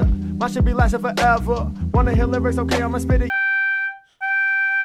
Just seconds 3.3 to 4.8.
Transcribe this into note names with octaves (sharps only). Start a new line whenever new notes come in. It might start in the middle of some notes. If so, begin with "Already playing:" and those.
Already playing: G5
G5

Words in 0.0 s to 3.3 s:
Mine should be lasting forever. Wanna hear lyrics? Okay, I'ma spit it.